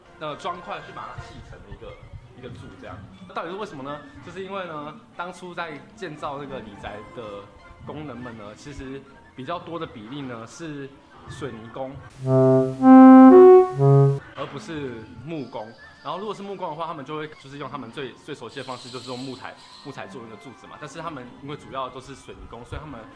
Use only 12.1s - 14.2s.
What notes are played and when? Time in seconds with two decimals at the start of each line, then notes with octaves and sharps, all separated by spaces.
12.19 C3
12.79 C4
13.31 F#4
13.72 C#3